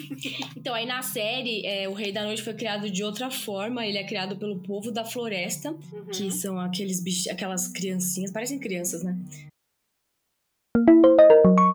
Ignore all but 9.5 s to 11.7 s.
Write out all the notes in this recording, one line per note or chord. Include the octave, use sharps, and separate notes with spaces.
A#3
E4
C5
D#5
A#4
F#3
C#6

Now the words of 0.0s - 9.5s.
então, aí na série, é, o Rei da Noite foi criado de outra forma. Ele é criado pelo povo da floresta, Uhum. que são aqueles bichos, aquelas criancinhas, parecem crianças, né?